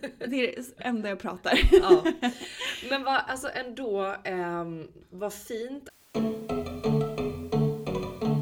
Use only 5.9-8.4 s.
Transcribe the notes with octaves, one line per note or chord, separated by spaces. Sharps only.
E3 A3 D4
E2 E5
D5
D3 A3 D5
E5
E2 D5
D3 A3
F#2 D5
B4
D5
D3 A3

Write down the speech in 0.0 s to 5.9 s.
det är det enda jag pratar. Ja. Men vad, alltså ändå, um, vad fint